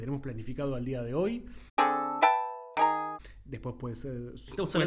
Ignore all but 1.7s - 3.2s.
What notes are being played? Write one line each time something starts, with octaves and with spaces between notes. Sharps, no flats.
D3 C4 G#4 A4
B4 E5 G5 A5
D#3 G#4 A#5